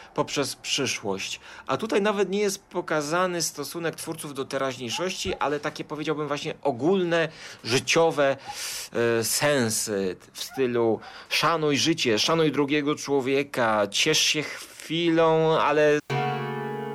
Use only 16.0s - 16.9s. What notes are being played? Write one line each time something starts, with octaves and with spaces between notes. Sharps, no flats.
C#3 A3 A#3 F#4